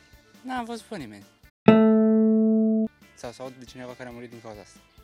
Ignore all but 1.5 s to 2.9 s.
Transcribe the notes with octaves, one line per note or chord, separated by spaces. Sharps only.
A3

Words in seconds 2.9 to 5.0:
Sau să aud de cineva care a murit din cauza asta.